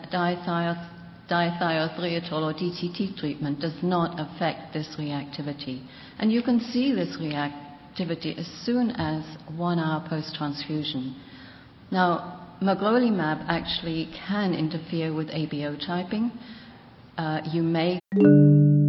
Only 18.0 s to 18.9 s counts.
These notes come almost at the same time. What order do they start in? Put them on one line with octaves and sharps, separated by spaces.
G3 G#4 D4 D3